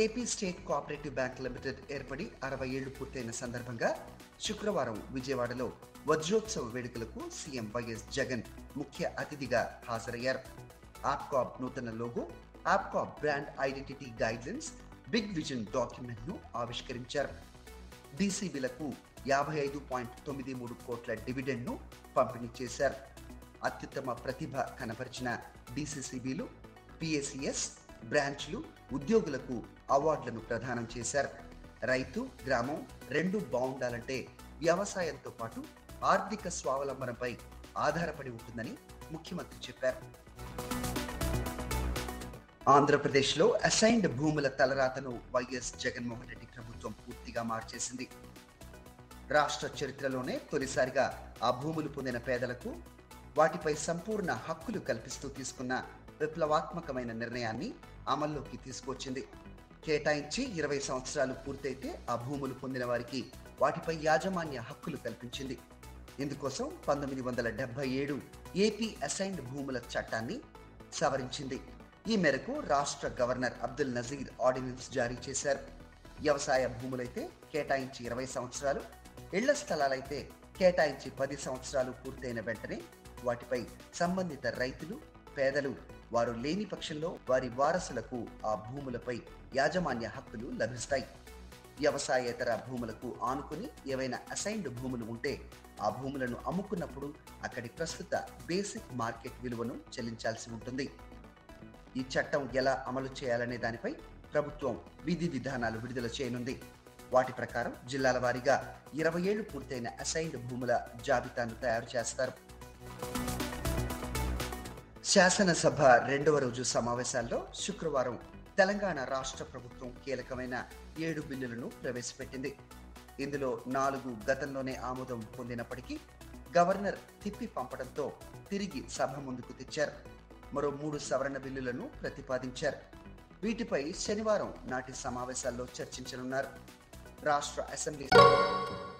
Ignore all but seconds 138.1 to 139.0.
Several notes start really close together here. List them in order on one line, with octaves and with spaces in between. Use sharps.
F#5 A#4 C#5 C6